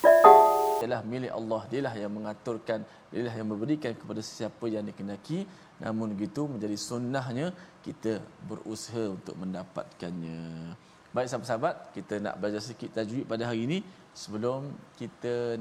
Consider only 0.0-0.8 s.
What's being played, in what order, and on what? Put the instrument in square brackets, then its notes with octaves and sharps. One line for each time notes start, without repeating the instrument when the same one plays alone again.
[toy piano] F4 D5 E5
G4 G#4 F5 F#5 A5 D#6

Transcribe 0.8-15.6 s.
adalah milik Allah. Dialah yang mengaturkan dialah yang memberikan kepada sesiapa yang dikehendaki. Namun begitu menjadi sunnahnya kita berusaha untuk mendapatkannya baik sahabat-sahabat kita nak belajar sikit tajwid pada hari ini sebelum kita